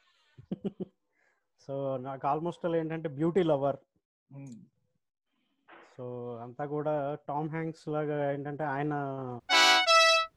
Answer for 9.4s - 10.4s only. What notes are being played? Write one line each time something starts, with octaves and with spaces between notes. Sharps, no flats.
C#4 E4 G4 F#5
E5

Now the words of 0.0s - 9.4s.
సో నాకు ఆల్మోస్ట్ ఏంటంటే బ్యూటీ లవర్. సో అంతా కూడా టామ్ హ్యాంక్స్ లాగా ఏంటంటే ఆయన